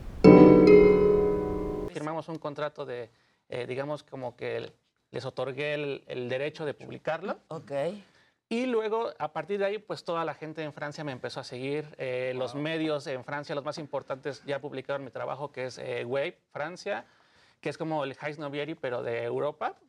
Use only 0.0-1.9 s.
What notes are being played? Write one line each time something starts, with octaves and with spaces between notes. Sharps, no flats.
D3 F#3 B3 D#4 G4 A4
G#4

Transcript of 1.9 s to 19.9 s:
Firmamos un contrato de, eh, digamos, como que les otorgué el, el derecho de publicarlo. Ok. Y luego, a partir de ahí, pues toda la gente en Francia me empezó a seguir. Eh, Los medios en Francia, los más importantes, ya publicaron mi trabajo, que es eh, Wave, Francia, que es como el Heis Novieri, pero de Europa.